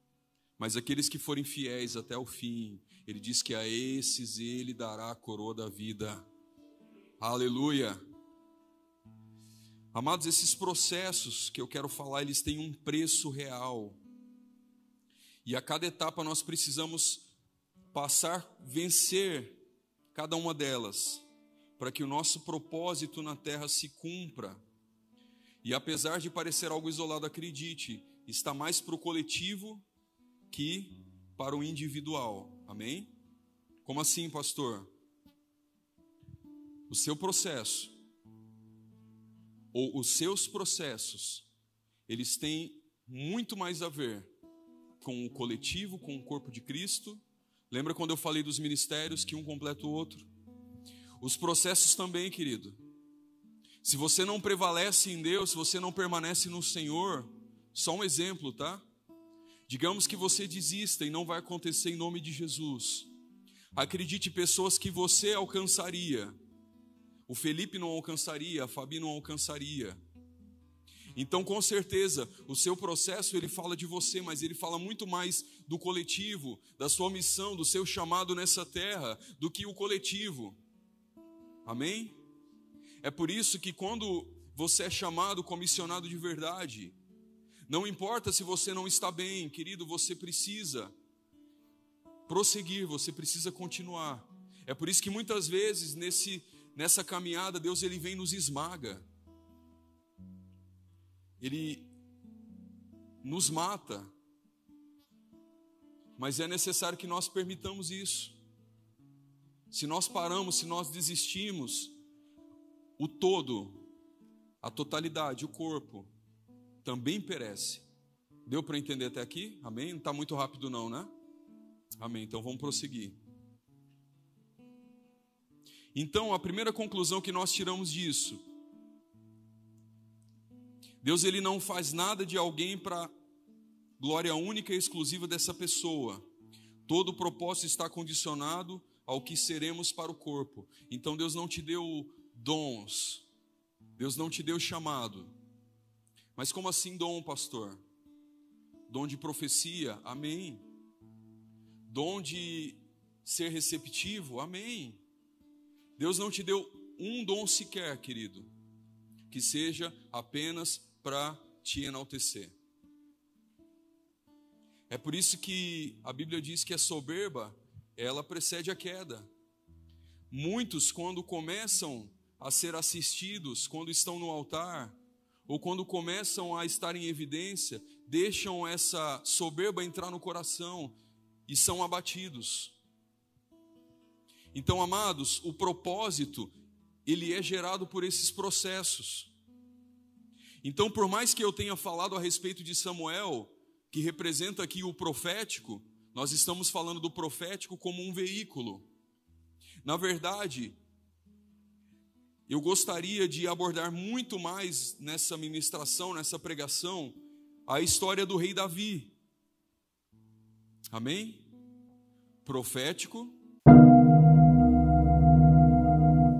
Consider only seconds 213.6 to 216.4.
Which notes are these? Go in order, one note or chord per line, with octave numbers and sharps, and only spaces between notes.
C#2 D#3 B3 F5